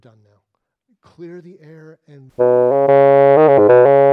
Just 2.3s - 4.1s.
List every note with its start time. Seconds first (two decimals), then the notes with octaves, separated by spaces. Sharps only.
2.39 B2
2.71 C#3
2.88 C#3
3.36 D#3
3.48 C#3
3.58 G#2
3.68 B2
3.86 C#3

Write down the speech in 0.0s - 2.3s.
done now. Clear the air and